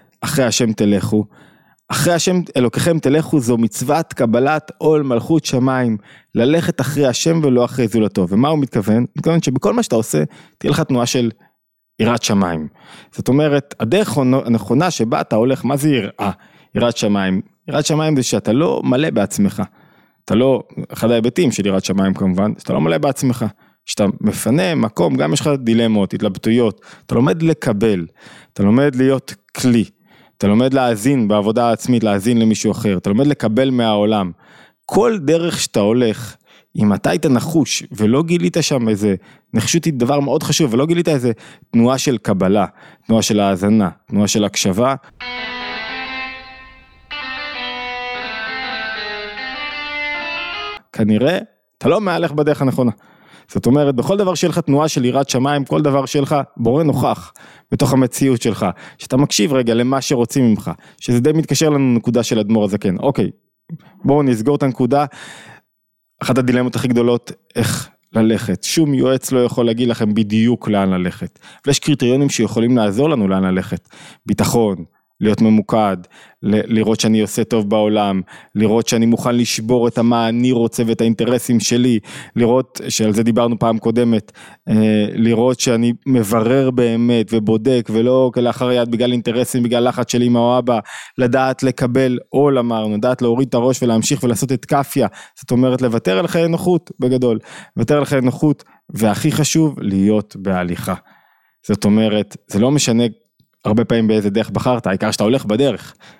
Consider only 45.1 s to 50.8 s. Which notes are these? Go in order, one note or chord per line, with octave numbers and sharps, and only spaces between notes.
B3
A3
B3
G#3
A3
C4
C4
D4
C4
D4
B3
G#3
A3
C4
B3
A3
G#3
C4
D4
D4
F4
E4
F4
G#4